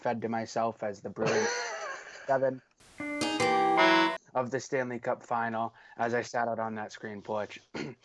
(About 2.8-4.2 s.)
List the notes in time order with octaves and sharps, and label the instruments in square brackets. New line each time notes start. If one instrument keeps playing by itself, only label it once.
[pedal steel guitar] D4
[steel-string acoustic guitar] D#4 G#4
[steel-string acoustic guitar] E3 A#3 [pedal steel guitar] G4 C6
[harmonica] F#3 E4 [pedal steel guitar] C6